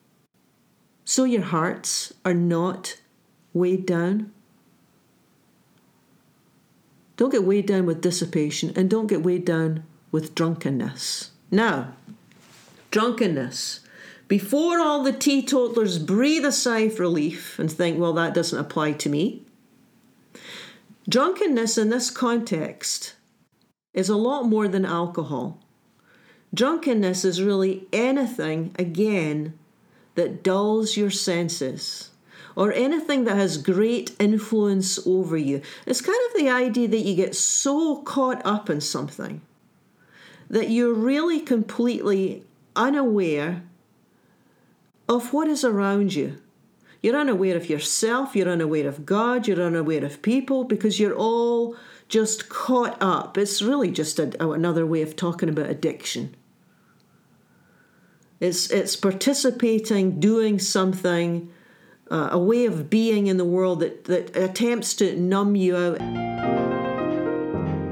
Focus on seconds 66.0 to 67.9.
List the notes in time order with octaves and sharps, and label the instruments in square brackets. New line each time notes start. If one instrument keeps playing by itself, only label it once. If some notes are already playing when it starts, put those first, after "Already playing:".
Already playing: [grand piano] A#1 A#2 F3 [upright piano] G5
[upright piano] F5
F5
[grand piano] C3 F3 A#3 G4 [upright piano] D#5
[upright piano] C5
C5
C5
[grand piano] C3 F3 D#4 [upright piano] D#5
[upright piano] C5
A#4
[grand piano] F2 D#3 G3 C4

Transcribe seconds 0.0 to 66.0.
So your hearts are not weighed down. Don't get weighed down with dissipation and don't get weighed down with drunkenness. Now, drunkenness before all the teetotalers breathe a sigh of relief and think, well, that doesn't apply to me, drunkenness in this context is a lot more than alcohol. Drunkenness is really anything, again, that dulls your senses or anything that has great influence over you. It's kind of the idea that you get so caught up in something that you're really completely unaware of what is around you. You're unaware of yourself, you're unaware of God, you're unaware of people because you're all just caught up. It's really just a, another way of talking about addiction. It's, it's participating, doing something, uh, a way of being in the world that, that attempts to numb you out